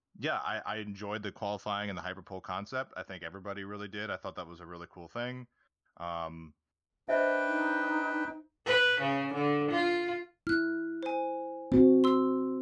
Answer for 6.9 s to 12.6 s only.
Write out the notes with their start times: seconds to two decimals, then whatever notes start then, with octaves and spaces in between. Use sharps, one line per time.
7.09 D4 B4 C5 D#5 E5 G5
7.47 D#4
8.66 B4
9.01 C#3
9.34 D3
9.72 F4
10.47 E4 F6 F#6
11.03 C5 G#5
11.72 C4 F#4 C5
12.04 C6 E6